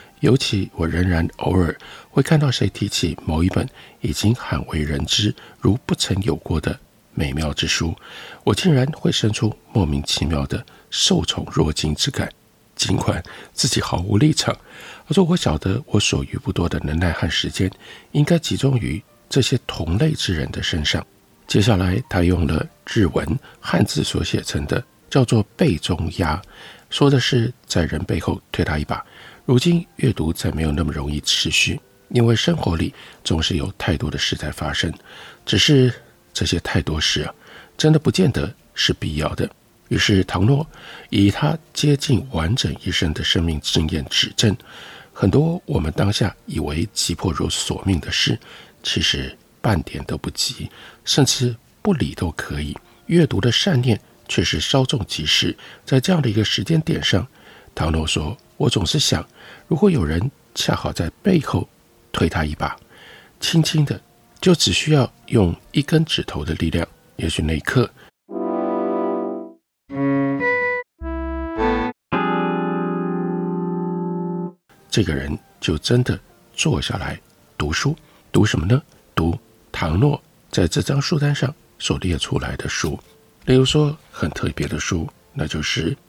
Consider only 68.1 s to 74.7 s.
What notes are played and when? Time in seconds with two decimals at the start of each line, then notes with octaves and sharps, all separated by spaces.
68.31 G3 B3 D4 E4 F4 G4
69.92 C#3
70.43 B4
71.01 C2 E4
71.58 A1 A2 B3 A4
72.13 F3 G3 C4 D4 G#4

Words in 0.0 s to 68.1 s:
尤其我仍然偶尔会看到谁提起某一本已经罕为人知、如不曾有过的美妙之书，我竟然会生出莫名其妙的。受宠若惊之感，尽管自己毫无立场。我说：“我晓得，我所余不多的能耐和时间，应该集中于这些同类之人的身上。”接下来，他用了日文汉字所写成的，叫做“背中压”，说的是在人背后推他一把。如今阅读再没有那么容易持续，因为生活里总是有太多的事在发生。只是这些太多事啊，真的不见得是必要的。于是，唐诺以他接近完整一生的生命经验指证，很多我们当下以为急迫如索命的事，其实半点都不急，甚至不理都可以。阅读的善念却是稍纵即逝。在这样的一个时间点上，唐诺说：“我总是想，如果有人恰好在背后推他一把，轻轻的，就只需要用一根指头的力量，也许那一刻，